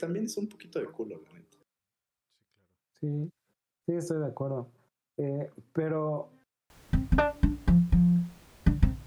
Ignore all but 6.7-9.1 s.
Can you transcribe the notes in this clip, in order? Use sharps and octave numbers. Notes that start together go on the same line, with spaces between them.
C4
C4
D4
D4
F3
F3
D3
C3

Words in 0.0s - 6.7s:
También es un poquito de culo, la neta. Sí, claro. Sí, sí, estoy de acuerdo. Eh, pero,